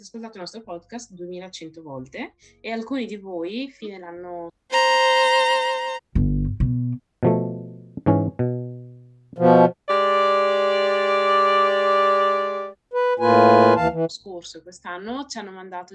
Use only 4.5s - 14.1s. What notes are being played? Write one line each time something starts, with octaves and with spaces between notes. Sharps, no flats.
C5 A#5
G1
B2
B2 F3 A3
G#2 E3 C#4
B2
B2 F3
G#3 G4 D5
B4
A2 A#3 F4 B4 G#5
D#2 E3 F5 A5
E3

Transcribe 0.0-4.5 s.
ascoltato il nostro podcast 2100 volte e alcuni di voi, fine l'anno